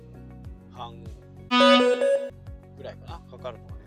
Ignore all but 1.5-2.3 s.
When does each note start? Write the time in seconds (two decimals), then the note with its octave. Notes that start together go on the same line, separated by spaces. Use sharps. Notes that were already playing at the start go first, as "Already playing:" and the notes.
Already playing: B3
1.60 C#5
1.80 B4
2.01 C#5